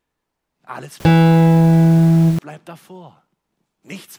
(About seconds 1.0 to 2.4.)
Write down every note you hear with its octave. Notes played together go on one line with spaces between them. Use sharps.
E3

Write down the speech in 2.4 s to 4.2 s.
bleibt davor. Nichts